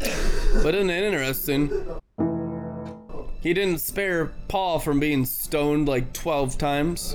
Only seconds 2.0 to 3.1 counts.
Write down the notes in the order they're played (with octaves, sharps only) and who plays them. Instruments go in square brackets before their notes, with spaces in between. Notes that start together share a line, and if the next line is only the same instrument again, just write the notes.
[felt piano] F1 E3